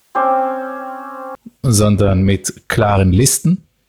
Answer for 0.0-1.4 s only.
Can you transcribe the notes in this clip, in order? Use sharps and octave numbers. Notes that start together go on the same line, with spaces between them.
C4 C#4 C5 D6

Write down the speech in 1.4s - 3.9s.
sondern mit klaren Listen